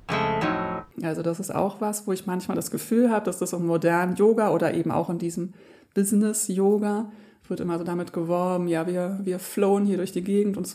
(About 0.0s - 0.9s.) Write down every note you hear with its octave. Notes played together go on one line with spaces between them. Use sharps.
F2 C#3 G#3 A3
F2 A2 F#3 D#4